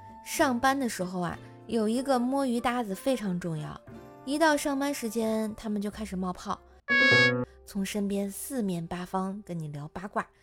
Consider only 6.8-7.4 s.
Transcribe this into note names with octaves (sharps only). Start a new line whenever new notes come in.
B3 C#5
C4
B2 B3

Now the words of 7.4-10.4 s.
从身边四面八方跟你聊八卦，